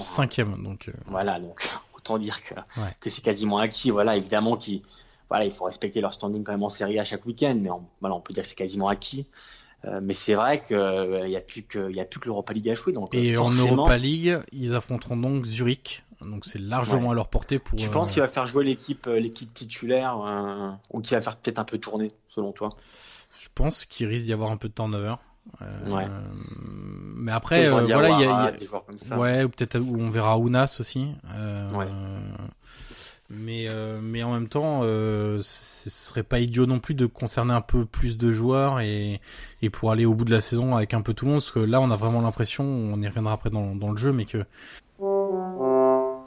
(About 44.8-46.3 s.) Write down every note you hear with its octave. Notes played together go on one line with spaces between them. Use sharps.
G3
F#3
C3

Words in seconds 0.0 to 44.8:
cinquième. Donc voilà, donc autant dire que que c'est quasiment acquis. Voilà, évidemment qui voilà, il faut respecter leur standing quand même en Serie A chaque week-end, mais on, voilà, on peut dire que c'est quasiment acquis. Euh, mais c'est vrai qu'il euh, n'y a plus que il y a plus que l'Europa League à jouer. Donc et en Europa League, ils affronteront donc Zurich. Donc c'est largement à leur portée pour. Tu penses euh, qu'il va faire jouer l'équipe l'équipe titulaire ou qu'il va faire peut-être un peu tourner selon toi? Je pense qu'il risque d'y avoir un peu de turnover. Euh, ouais. Mais après, voilà, il y a, y a... ouais, ou peut-être on verra Ounas aussi. Euh, ouais mais euh, mais en même temps euh, ce serait pas idiot non plus de concerner un peu plus de joueurs et et pour aller au bout de la saison avec un peu tout le monde parce que là on a vraiment l'impression on y reviendra après dans dans le jeu mais que